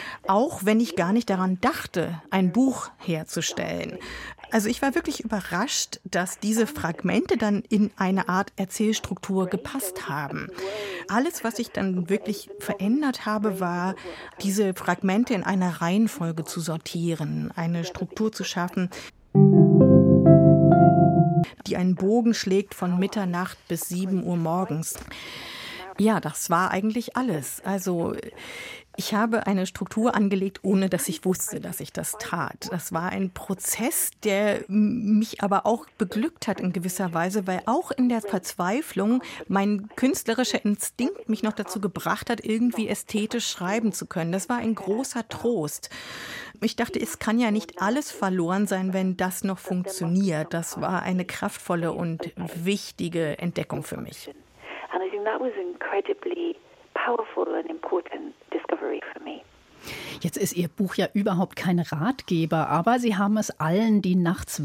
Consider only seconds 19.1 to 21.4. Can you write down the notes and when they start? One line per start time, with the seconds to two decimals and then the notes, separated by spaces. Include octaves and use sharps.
19.35 D3 G3 G4
19.53 F4
19.57 E3 E4
19.81 G2 C4 C5
20.25 D3 E4 E5
20.71 F3 F4 F5
21.17 E3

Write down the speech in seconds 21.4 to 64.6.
die einen Bogen schlägt von Mitternacht bis sieben Uhr morgens. Ja, das war eigentlich alles. Also ich habe eine Struktur angelegt, ohne dass ich wusste, dass ich das tat. Das war ein Prozess, der mich aber auch beglückt hat in gewisser Weise, weil auch in der Verzweiflung mein künstlerischer Instinkt mich noch dazu gebracht hat, irgendwie ästhetisch schreiben zu können. Das war ein großer Trost. Ich dachte, es kann ja nicht alles verloren sein, wenn das noch funktioniert. Das war eine kraftvolle und wichtige Entdeckung für mich. And I think that was incredibly powerful and important discovery for me. Jetzt ist Ihr Buch ja überhaupt kein Ratgeber, aber Sie haben es allen, die nachts